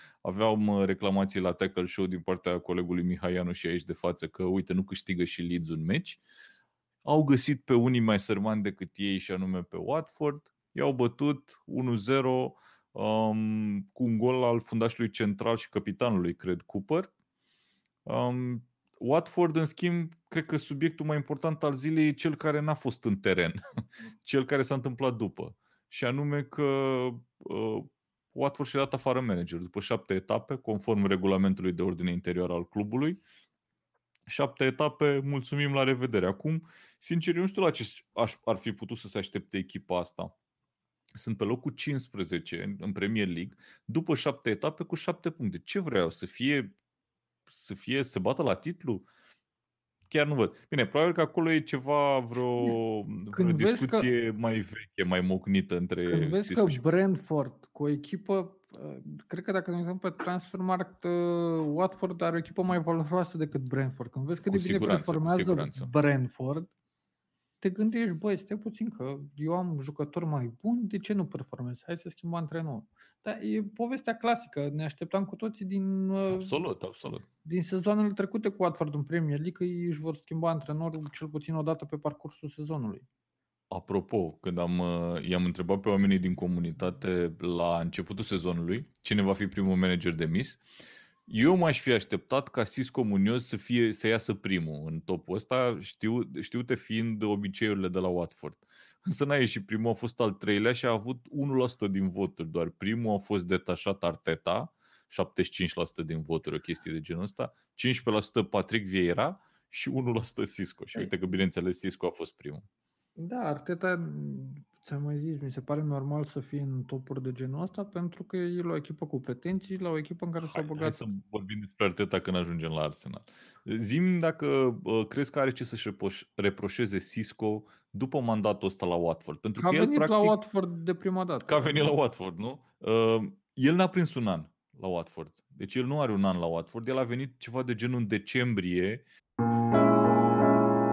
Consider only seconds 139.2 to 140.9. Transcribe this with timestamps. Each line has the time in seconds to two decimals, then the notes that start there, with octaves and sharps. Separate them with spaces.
139.39 A#2
139.72 G#3 C#4 E4
140.04 A#2
140.38 G#3 C#4 E4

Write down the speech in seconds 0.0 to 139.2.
aveam uh, reclamații la Tackle Show din partea colegului Mihai Ianu și aici de față că, uite, nu câștigă și Leeds un meci. Au găsit pe unii mai sărmani decât ei și anume pe Watford. I-au bătut 1-0 um, cu un gol al fundașului central și capitanului, cred, Cooper. Um, Watford, în schimb, cred că subiectul mai important al zilei e cel care n-a fost în teren, cel care s-a întâmplat după. Și anume că uh, Watford și-a dat afară manager după șapte etape, conform regulamentului de ordine interior al clubului. Șapte etape, mulțumim, la revedere. Acum, sincer, eu nu știu la ce aș, ar fi putut să se aștepte echipa asta. Sunt pe locul 15 în- în Premier League, după șapte etape cu șapte puncte. Ce vreau? Să fie să fie, să bată la titlu? Chiar nu văd. Bine, probabil că acolo e ceva, vreo, vreo vezi discuție mai veche, mai mocnită între Când vezi Cisco că și Brentford, cu o echipă, uh, cred că dacă ne uităm pe Transfermarkt, uh, Watford are o echipă mai valoroasă decât Brentford. Când vezi cât Cu de bine siguranță, cu performează siguranță. Brentford, te gândești, băi, stai puțin că eu am jucători mai buni, de ce nu performez? Hai să schimbăm antrenor. Dar e povestea clasică, ne așteptam cu toții din, uh, Absolut, absolut. din sezoanele trecute cu Watford în Premier League că ei își vor schimba antrenorul cel puțin o dată pe parcursul sezonului. Apropo, când am, uh, i-am întrebat pe oamenii din comunitate la începutul sezonului cine va fi primul manager demis, eu m-aș fi așteptat ca Cisco Munoz să, fie, să iasă primul în topul ăsta, știu, știute fiind obiceiurile de la Watford. Însă n-a ieșit primul, a fost al treilea și a avut 1% din voturi doar. Primul a fost detașat Arteta, 75% din voturi, o chestie de genul ăsta, 15% Patrick Vieira și 1% Cisco. Și uite că, bineînțeles, Cisco a fost primul. Da, Arteta, ți-am mai zis, mi se pare normal să fie în topuri de genul ăsta pentru că e la o echipă cu pretenții, la o echipă în care s-au Hai, hai băgat să vorbim despre Arteta când ajungem la Arsenal. Zim dacă uh, crezi că are ce să-și reproș- reproșeze Cisco după mandatul ăsta la Watford. Pentru că a că el, venit practic, la Watford de prima dată. că a venit la Watford, nu? Uh, el n-a prins un an la Watford. Deci el nu are un an la Watford. El a venit ceva de genul în decembrie,